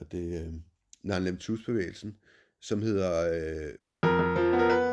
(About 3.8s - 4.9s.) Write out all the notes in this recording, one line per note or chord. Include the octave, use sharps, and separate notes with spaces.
F2 A#4
F2
F3
B3
A#4
B4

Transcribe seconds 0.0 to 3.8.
det, øh, Nanlem bevægelsen som hedder øh,